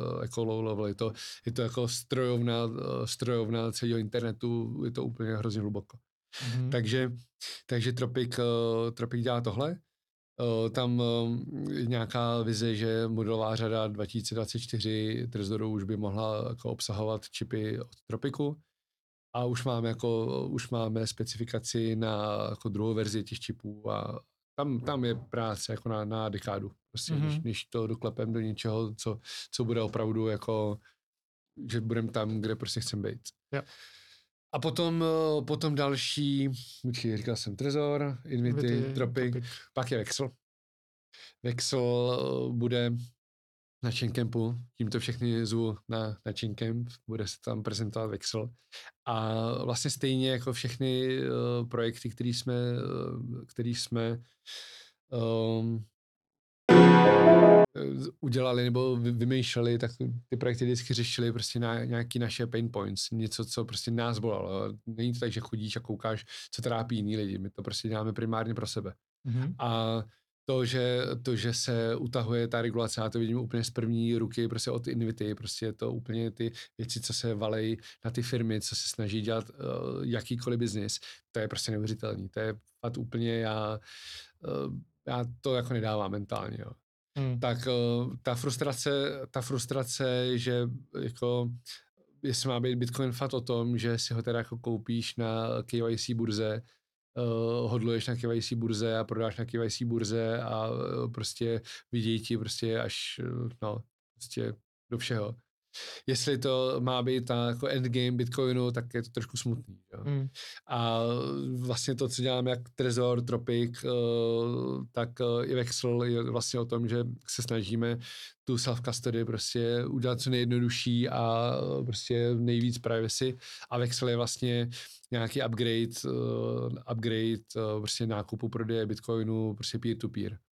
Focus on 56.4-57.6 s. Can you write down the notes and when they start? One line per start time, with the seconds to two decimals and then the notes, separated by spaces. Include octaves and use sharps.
56.69 C#3 F3 B3
57.04 G#2
57.26 E4
57.42 G#3